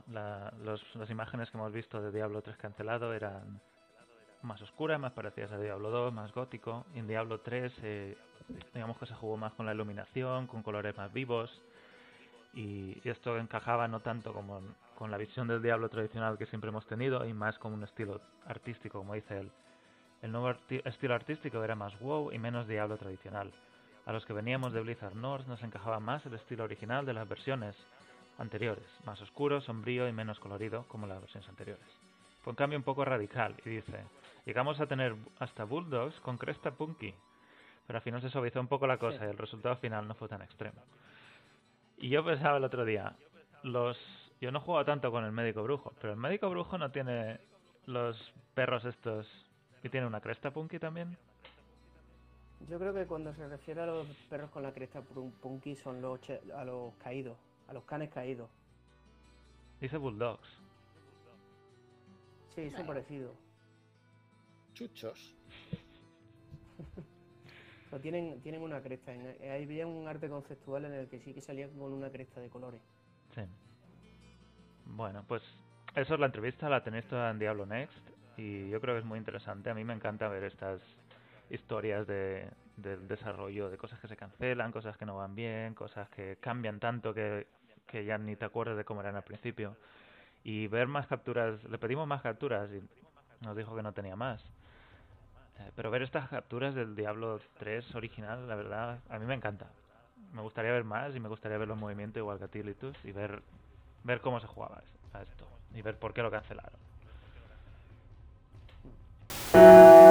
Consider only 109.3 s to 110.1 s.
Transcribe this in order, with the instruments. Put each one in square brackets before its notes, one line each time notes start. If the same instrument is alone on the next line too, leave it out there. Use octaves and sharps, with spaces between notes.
[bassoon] E3 [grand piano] F#3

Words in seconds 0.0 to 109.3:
Los- las imágenes que hemos visto de Diablo 3 cancelado eran más oscuras, más parecidas a Diablo 2, más gótico. Y en Diablo 3, eh, digamos que se jugó más con la iluminación, con colores más vivos. Y, y esto encajaba no tanto como con la visión del Diablo tradicional que siempre hemos tenido, y más con un estilo artístico, como dice él. El nuevo arti- estilo artístico era más WoW y menos Diablo tradicional. A los que veníamos de Blizzard North nos encajaba más el estilo original de las versiones anteriores, más oscuro, sombrío y menos colorido como las versiones anteriores. Fue un cambio un poco radical y dice, llegamos a tener hasta Bulldogs con cresta punky, pero al final se suavizó un poco la cosa y el resultado final no fue tan extremo. Y yo pensaba el otro día, los yo no juego tanto con el médico brujo, pero el médico brujo no tiene los perros estos y tiene una cresta punky también. Yo creo que cuando se refiere a los perros con la cresta pun- punky son los che- a los caídos, a los canes caídos. Dice Bulldogs. Sí, son parecidos. chuchos. Pero tienen, tienen una cresta. En, eh, había un arte conceptual en el que sí que salía con una cresta de colores. Sí. Bueno, pues eso es la entrevista, la tenéis toda en Diablo Next y yo creo que es muy interesante. A mí me encanta ver estas historias de, del desarrollo, de cosas que se cancelan, cosas que no van bien, cosas que cambian tanto que, que ya ni te acuerdas de cómo eran al principio. Y ver más capturas, le pedimos más capturas y nos dijo que no tenía más. Eh, pero ver estas capturas del Diablo 3 original, la verdad, a mí me encanta. Me gustaría ver más y me gustaría verlo en movimiento igual que a ti, Litus, y ver, ver cómo se jugaba a esto y ver por qué lo cancelaron.